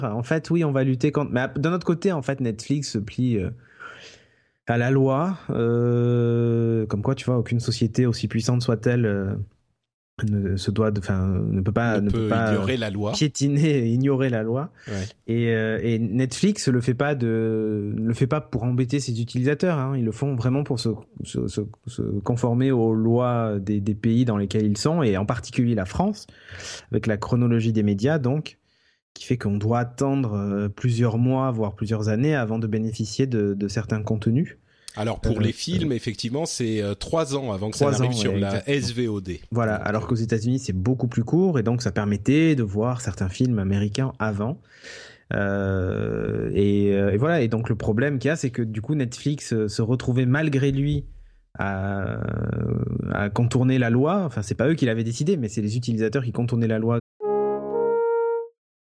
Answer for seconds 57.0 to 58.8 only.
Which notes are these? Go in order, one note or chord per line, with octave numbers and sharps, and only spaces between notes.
C#2 C#3 G#3 G#4
A#4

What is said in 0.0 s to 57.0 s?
En fait, oui, on va lutter contre. Mais d'un autre côté, en fait, Netflix se plie. Euh à la loi, euh, comme quoi tu vois, aucune société aussi puissante soit-elle euh, ne se doit de, enfin, ne peut pas, ne, ne peut pas ignorer la loi, piétiner, ignorer la loi. Ouais. Et, euh, et, Netflix le fait pas de, le fait pas pour embêter ses utilisateurs. Hein. Ils le font vraiment pour se, se, se, se conformer aux lois des, des, pays dans lesquels ils sont, et en particulier la France, avec la chronologie des médias, donc qui fait qu'on doit attendre euh, plusieurs mois, voire plusieurs années avant de bénéficier de, de certains contenus. Alors pour euh, les films, euh, effectivement, c'est euh, trois ans avant que ça arrive sur ouais, la exactement. SVOD. Voilà, alors qu'aux États-Unis c'est beaucoup plus court et donc ça permettait de voir certains films américains avant. Euh, et, et, voilà, et donc le problème qu'il y a, c'est que du coup Netflix se retrouvait malgré lui à, à, contourner la loi. Enfin, c'est pas eux qui l'avaient décidé, mais c'est les utilisateurs qui contournaient la loi